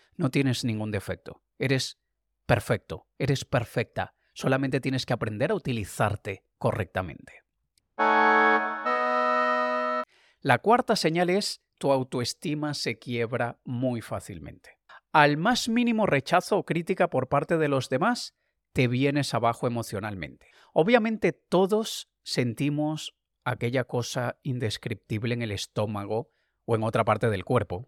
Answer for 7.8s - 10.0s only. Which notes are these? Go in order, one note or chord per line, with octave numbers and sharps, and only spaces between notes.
A3 D#4 A4 C#5 F#5 G#5
B3 D#5 E6